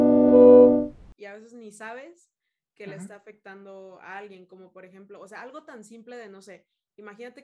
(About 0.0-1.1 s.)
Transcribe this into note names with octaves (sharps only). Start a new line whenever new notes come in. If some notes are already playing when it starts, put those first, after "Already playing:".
Already playing: B2 B3 D4
B4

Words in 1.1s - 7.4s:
y a veces ni sabes que le está afectando a alguien, como por ejemplo, o sea, algo tan simple de, no sé, imagínate